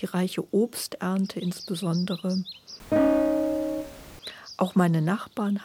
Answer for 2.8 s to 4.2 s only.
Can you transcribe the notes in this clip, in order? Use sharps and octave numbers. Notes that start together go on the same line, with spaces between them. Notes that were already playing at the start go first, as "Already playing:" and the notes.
C#4 D#4